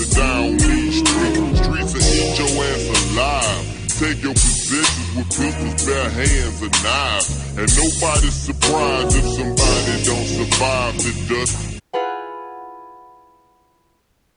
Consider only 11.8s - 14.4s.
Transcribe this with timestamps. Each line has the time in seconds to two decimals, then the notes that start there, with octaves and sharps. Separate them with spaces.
11.93 E4 F4 G#4 B4 F#5